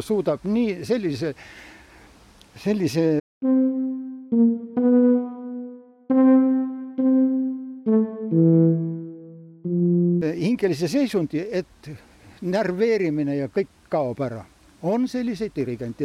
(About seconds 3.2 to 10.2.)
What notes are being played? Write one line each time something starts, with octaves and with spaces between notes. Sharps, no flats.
C4
A#3
B3
C4
C4
A3
E3
F3